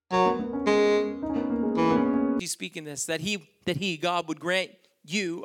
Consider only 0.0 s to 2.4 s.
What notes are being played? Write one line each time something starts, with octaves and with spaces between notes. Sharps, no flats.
F#3 A#4
B3
B3
C#4
G#3 C#4
D#4
C#4
B3
A#3
G#3
E3 A#3
B3
C#4
C#4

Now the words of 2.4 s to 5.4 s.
he's speaking this, that he, that he, God, would grant you,